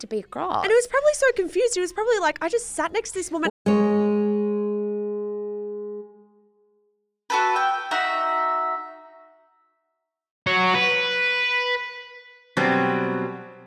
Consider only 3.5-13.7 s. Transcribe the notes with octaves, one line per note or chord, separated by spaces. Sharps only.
G#3 C#5
F#4 A4 B4
G5
D#4 F#4 E5 F#5
F#4 C#5
B4
B2 F#3 G3 B3 C4